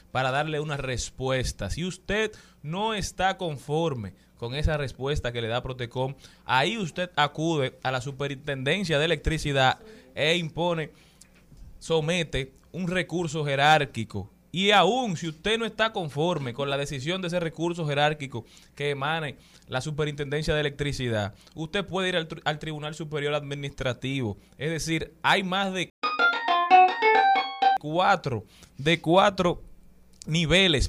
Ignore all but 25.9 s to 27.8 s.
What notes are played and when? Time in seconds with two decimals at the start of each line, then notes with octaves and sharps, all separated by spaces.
26.03 D#6
26.19 F5
26.33 A#5
26.48 F4
26.71 F#4
26.88 A#5
27.02 A4
27.15 G5
27.35 C#6
27.62 G5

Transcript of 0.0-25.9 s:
para darle una respuesta. Si usted no está conforme con esa respuesta que le da Protecom, ahí usted acude a la Superintendencia de Electricidad e impone, somete un recurso jerárquico. Y aún si usted no está conforme con la decisión de ese recurso jerárquico que emane la Superintendencia de Electricidad, usted puede ir al, al Tribunal Superior Administrativo. Es decir, hay más de